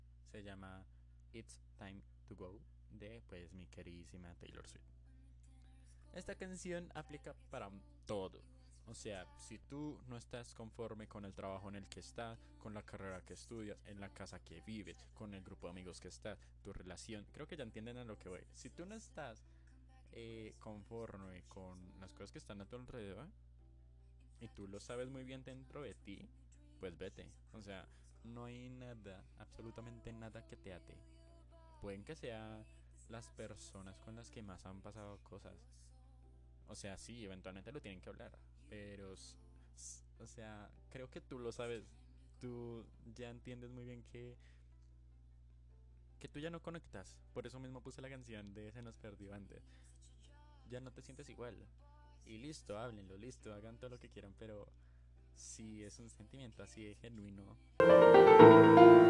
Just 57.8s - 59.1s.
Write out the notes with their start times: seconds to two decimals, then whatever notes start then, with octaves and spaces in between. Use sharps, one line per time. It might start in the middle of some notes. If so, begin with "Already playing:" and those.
Already playing: F2 E3 A4 A#4 C5
57.90 D5
58.02 A#4
58.14 G4
58.27 A4
58.39 A2 E3 A#4
58.51 A#4
58.64 A#4
58.77 F4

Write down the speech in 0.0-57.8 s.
Se llama It's Time to Go de pues mi queridísima Taylor Swift. Esta canción aplica para todo. O sea, si tú no estás conforme con el trabajo en el que estás, con la carrera que estudias, en la casa que vives, con el grupo de amigos que estás, tu relación, creo que ya entienden a lo que voy. Si tú no estás eh, conforme con las cosas que están a tu alrededor, y tú lo sabes muy bien dentro de ti, pues vete. O sea, no hay nada, absolutamente nada que te ate. Pueden que sean las personas con las que más han pasado cosas. O sea, sí, eventualmente lo tienen que hablar. Pero, o sea, creo que tú lo sabes. Tú ya entiendes muy bien que que tú ya no conectas. Por eso mismo puse la canción de Se nos perdió antes. Ya no te sientes igual y listo, háblenlo, listo, hagan todo lo que quieran, pero si es un sentimiento así de genuino,